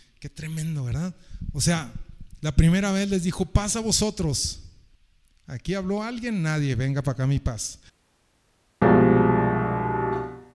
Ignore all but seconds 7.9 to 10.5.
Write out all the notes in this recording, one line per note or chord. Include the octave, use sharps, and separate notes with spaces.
C2 G2 B2 F3 G#3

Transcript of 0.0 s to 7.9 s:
Qué tremendo, ¿verdad? O sea, la primera vez les dijo, paz a vosotros. Aquí habló alguien, nadie, venga para acá mi paz.